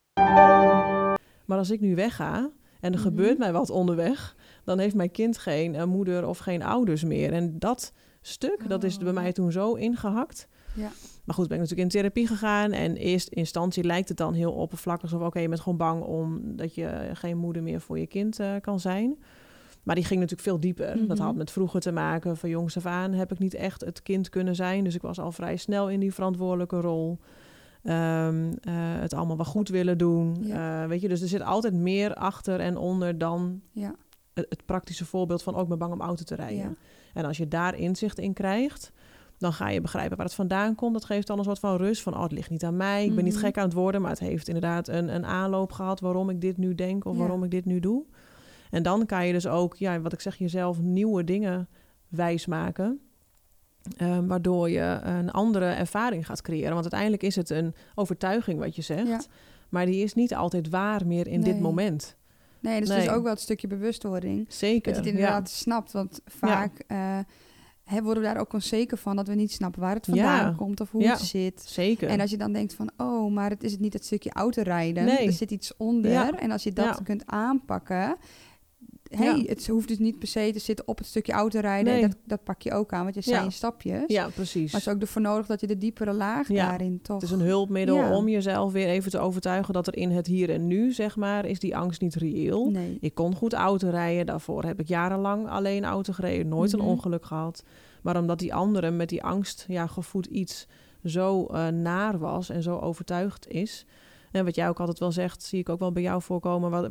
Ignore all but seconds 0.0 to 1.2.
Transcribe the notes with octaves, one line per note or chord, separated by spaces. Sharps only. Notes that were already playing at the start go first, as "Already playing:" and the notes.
G3 G5
A5
D5 G5
G3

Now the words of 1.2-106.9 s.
maar als ik nu wegga en er Mhm. gebeurt mij wat onderweg, dan heeft mijn kind geen eh, moeder of geen ouders meer. En dat stuk, dat is Oh, bij mij ja. toen zo ingehakt. Ja. Maar goed, ben ik natuurlijk in therapie gegaan. En in eerste instantie lijkt het dan heel oppervlakkig. Of oké, je bent gewoon bang omdat je geen moeder meer voor je kind eh, kan zijn. Maar die ging natuurlijk veel dieper. Dat Mhm. had met vroeger te maken. Van jongs af aan heb ik niet echt het kind kunnen zijn. Dus ik was al vrij snel in die verantwoordelijke rol. Ehm, eh, het allemaal wel goed willen doen. Ja. Eh, weet je, dus er zit altijd meer achter en onder dan Ja. het, het praktische voorbeeld van ook ik ben bang om auto te rijden. Ja. En als je daar inzicht in krijgt, dan ga je begrijpen waar het vandaan komt. Dat geeft dan een soort van rust van, oh, het ligt niet aan mij. Ik ben niet Mhm. gek aan het worden, maar het heeft inderdaad een, een aanloop gehad waarom ik dit nu denk of waarom ik dit nu doe. En dan kan je dus ook, ja, wat ik zeg, jezelf nieuwe dingen wijsmaken. Ehm, waardoor je een andere ervaring gaat creëren. Want uiteindelijk is het een overtuiging wat je zegt. Ja. Maar die is niet altijd waar meer in dit moment. Nee, dus Nee. dus ook wel het stukje bewustwording. Zeker. Dat je het inderdaad snapt. Want vaak eh, hè, worden we daar ook onzeker van dat we niet snappen waar het vandaan Ja. komt of hoe Ja. het zit. ja, zeker. En als je dan denkt van, oh, maar het is het niet het stukje autorijden. Nee. Er zit iets onder. Ja. En als je dat Ja. kunt aanpakken... Hey, Ja. het hoeft dus niet per se te zitten op het stukje autorijden. Nee. Dat, dat pak je ook aan, want je zei Ja. stapjes. ja, precies. Maar het is ook ervoor nodig dat je de diepere laag Ja. daarin toch... Het is een hulpmiddel om jezelf weer even te overtuigen dat er in het hier en nu, zeg maar, is die angst niet reëel. Nee. Ik kon goed auto rijden. Daarvoor heb ik jarenlang alleen auto gereden. Nooit Mhm. een ongeluk gehad. Maar omdat die andere met die angst ja, gevoed iets zo eh, naar was en zo overtuigd is. En wat jij ook altijd wel zegt, zie ik ook wel bij jou voorkomen, waar,